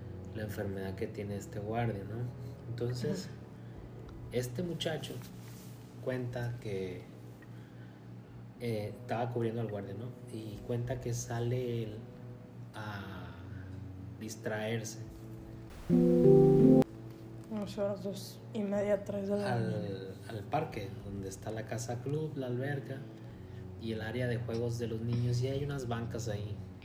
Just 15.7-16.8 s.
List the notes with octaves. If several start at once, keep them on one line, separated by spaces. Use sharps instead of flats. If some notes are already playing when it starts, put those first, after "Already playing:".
F3 B3
D3 G4
A3 C4